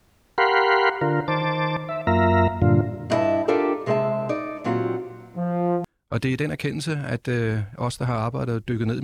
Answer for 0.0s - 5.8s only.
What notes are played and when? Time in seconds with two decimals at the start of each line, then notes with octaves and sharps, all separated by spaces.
0.38 G4 A#4 F5 F#5 B5 C6
1.01 D3 F4 A#4
1.28 D#3 C5 A5 D6
1.89 E5
2.07 F#2 A#3 F4 E5 A#5
2.62 G2 A#2 D3 F4
3.10 G2 D#4 E4 A#4 D#5 A5
3.48 D4 F4 G4 A4 A#4 D5
3.86 C3 G#3 C4 B4 E5 A5
4.29 D#4 D5
4.64 A#2 F#3 C4 F4 G4 F#5
5.35 F3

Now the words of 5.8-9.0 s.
Og det er den erkendelse, at øh, os, der har arbejdet og dykket ned i